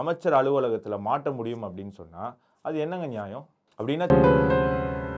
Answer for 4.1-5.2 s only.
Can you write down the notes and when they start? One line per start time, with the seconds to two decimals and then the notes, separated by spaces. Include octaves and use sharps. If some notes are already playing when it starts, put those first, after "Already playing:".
Already playing: D2 C3 F3 G#3 C#4 C5
4.24 B4
4.50 C5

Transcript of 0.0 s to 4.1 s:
அமைச்சர் அலுவலகத்தில் மாட்ட முடியும் அப்படின்னு சொன்னால் அது என்னங்க நியாயம்? அப்படின்னா